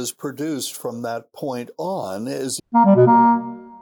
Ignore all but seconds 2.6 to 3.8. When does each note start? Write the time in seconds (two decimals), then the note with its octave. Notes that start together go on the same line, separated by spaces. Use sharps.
2.74 A#3
2.85 G3
2.96 B2
3.07 A#3